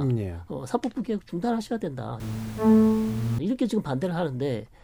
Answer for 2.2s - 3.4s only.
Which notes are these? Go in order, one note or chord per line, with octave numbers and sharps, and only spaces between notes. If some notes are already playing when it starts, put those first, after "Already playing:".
Already playing: A2
A3
A#2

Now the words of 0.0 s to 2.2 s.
음, 예. 어, 사법부 개혁 중단하셔야 된다.